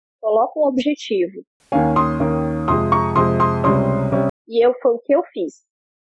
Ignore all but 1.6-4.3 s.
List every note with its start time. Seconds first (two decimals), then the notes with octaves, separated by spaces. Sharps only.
1.72 D#2 D#3 A#3 C#4 F5 G#5
1.96 C6 D#6
2.20 D#2 D#3 A#3 C#4
2.68 F2 C3 F3 G#3 C6 D#6
2.92 A#5 C#6
3.16 F2 C3 F3 G#3 C6 D#6
3.40 C6 D#6
3.64 C#2 C3 G3 C#4 C6 D#6
4.12 C3 G3 C#4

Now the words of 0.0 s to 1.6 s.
coloca um objetivo